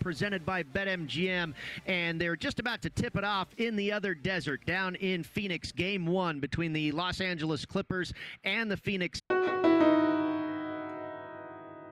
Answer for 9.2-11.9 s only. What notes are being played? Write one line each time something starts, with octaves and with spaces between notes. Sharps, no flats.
F#4
F#4
E4
D#4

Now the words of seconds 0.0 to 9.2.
presented by BetMGM. And they're just about to tip it off in the other desert down in Phoenix. Game one between the Los Angeles Clippers and the Phoenix